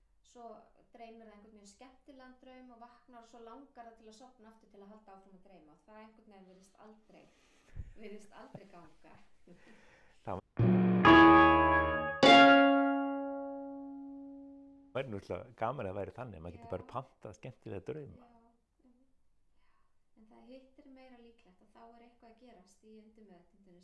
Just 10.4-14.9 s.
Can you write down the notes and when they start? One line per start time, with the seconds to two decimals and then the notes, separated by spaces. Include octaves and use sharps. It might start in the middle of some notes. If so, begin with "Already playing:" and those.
10.59 A#2 F#3
11.05 D#2 E4 G#4 C#5
12.23 C#4 F5